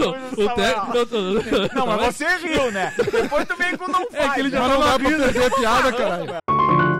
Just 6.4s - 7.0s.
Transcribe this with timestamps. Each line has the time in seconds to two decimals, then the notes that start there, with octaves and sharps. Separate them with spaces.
6.48 D2 C#6
6.59 C6
6.69 D3 F3 C#6
6.79 F#6